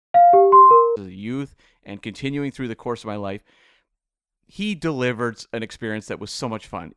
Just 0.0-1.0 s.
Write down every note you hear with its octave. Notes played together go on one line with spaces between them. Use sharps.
F5
G4
C6
A#4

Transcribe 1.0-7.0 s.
as a youth and continuing through the course of my life, he delivered an experience that was so much fun.